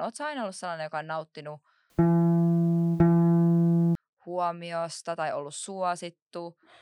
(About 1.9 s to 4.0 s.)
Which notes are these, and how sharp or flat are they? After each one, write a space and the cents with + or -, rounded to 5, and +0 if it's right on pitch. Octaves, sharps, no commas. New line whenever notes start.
E3 +40
E3 +45